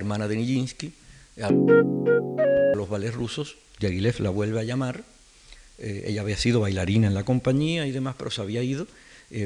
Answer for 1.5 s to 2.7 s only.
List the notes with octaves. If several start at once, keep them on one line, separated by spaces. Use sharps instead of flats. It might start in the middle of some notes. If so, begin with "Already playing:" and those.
Already playing: C#3 F#3 B3 E4 G#4
A#4
A#4
D#5
C#5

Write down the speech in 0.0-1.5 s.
hermana de Nijinsky, a